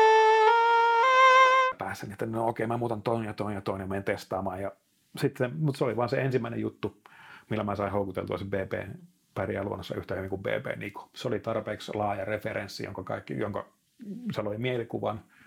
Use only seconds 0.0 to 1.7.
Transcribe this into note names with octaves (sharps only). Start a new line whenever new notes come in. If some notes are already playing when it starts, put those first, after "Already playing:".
Already playing: A4
A#4
C5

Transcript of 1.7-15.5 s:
päässä, että no okei, mä muutan ton ja ton ja ton ja menen testaamaan. Ja sitten, mutta se oli vaan se ensimmäinen juttu, millä mä sain houkuteltua se BP pärjää luonnossa yhtä hyvin kuin BB Niko. Se oli tarpeeksi laaja referenssi, jonka, kaikki, jonka se loi mielikuvan,